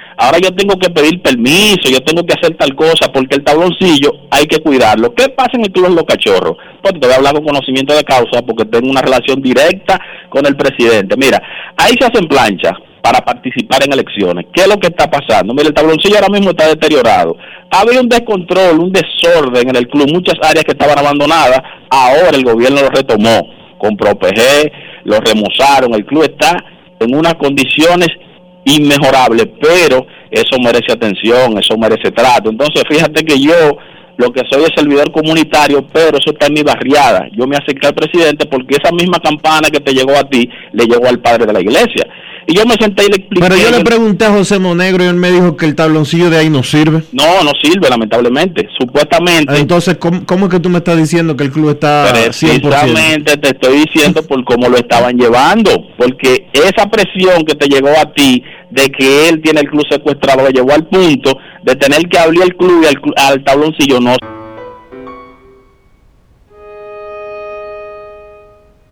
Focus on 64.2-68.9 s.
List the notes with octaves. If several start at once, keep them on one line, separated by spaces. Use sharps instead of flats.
A2
B4
C3
C#6
G#4 D#5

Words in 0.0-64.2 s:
ahora yo tengo que pedir permiso, yo tengo que hacer tal cosa, porque el tabloncillo hay que cuidarlo. ¿Qué pasa en el club los cachorros? Porque te voy a hablar con conocimiento de causa, porque tengo una relación directa con el presidente. Mira, ahí se hacen planchas para participar en elecciones. ¿Qué es lo que está pasando? Mira, el tabloncillo ahora mismo está deteriorado. Había un descontrol, un desorden en el club, muchas áreas que estaban abandonadas, ahora el gobierno lo retomó, con ProPG, lo remozaron, el club está en unas condiciones inmejorables, pero eso merece atención, eso merece trato. Entonces, fíjate que yo lo que soy es servidor comunitario, pero eso está en mi barriada. Yo me acerqué al presidente porque esa misma campana que te llegó a ti le llegó al padre de la iglesia. Y yo me senté y le expliqué. Pero yo le pregunté a José Monegro y él me dijo que el tabloncillo de ahí no sirve. No, no sirve, lamentablemente. Supuestamente. Entonces, ¿cómo, es que tú me estás diciendo que el club está Precisamente te estoy diciendo por cómo lo estaban llevando. Porque esa presión que te llegó a ti de que él tiene el club secuestrado lo llevó al punto de tener que abrir el club y al, al tabloncillo no